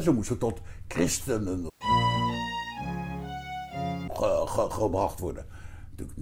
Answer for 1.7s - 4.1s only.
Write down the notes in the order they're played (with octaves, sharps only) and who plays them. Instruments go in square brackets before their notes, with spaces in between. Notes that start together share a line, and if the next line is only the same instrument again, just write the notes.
[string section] A#1 A#2 F3 B5
A#5
C#2 C#3 F3 G#5
F#5
F2 C#3 F3 F5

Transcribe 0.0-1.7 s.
Ze moesten tot christenen